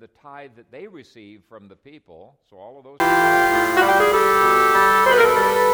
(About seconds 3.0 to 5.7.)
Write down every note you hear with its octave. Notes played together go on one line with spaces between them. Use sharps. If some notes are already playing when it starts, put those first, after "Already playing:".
Already playing: E3 F4 G4
A2
A2
F#4
G3 G4
G#4
G3 G4 A4
B2
G3
B2 C5
B4
A#4
A4 B4
G3